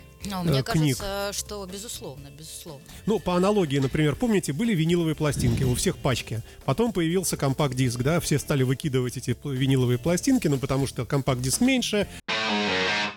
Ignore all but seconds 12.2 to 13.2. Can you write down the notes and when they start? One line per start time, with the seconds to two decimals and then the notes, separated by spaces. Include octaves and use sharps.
12.30 A2
12.49 G#2
12.68 F#2
12.87 G#2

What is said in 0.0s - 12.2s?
Ну, мне э, книг. кажется, что безусловно, безусловно. Ну, по аналогии, например, помните, были виниловые пластинки у всех пачки. Потом появился компакт-диск, да, все стали выкидывать эти виниловые пластинки, ну, потому что компакт-диск меньше,